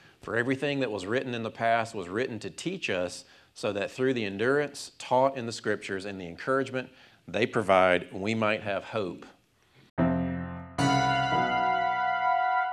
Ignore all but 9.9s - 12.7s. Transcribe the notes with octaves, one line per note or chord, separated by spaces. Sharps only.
F2 C3 C4
C2 C#3 F5 F#5 B5
B1 B2